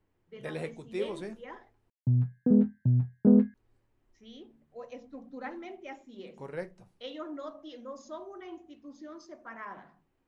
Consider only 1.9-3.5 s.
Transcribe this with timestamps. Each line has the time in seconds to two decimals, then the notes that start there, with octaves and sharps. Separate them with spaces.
2.07 B2
2.46 G#3 B3
2.85 B2
3.25 G#3 B3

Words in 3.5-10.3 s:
¿sí? O estructuralmente así es. Correcto. Ellos no, no son una institución separada.